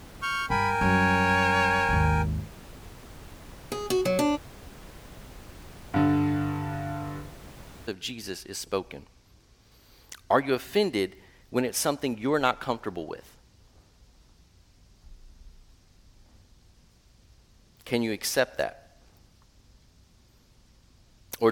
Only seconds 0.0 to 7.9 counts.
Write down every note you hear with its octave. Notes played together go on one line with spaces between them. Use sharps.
C#6 F6 G6
G2 A#4 G5 G#5 B5
F#2 G3 C#5
G#1 D#2
G#4
F#4
F#3
D4
G2 D3